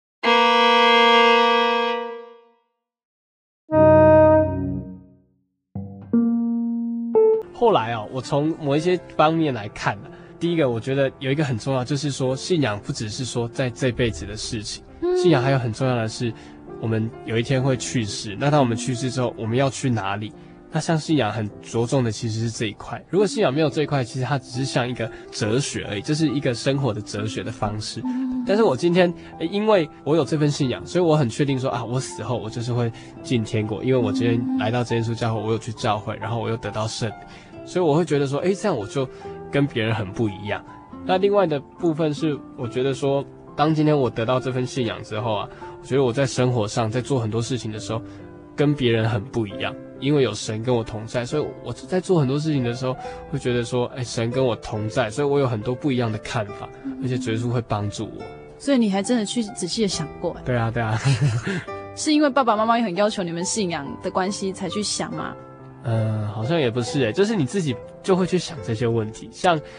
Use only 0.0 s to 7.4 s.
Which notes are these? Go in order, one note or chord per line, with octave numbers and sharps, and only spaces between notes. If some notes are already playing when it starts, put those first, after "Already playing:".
A#3 B4
C2 F#2 D#4
G2
A#3
A4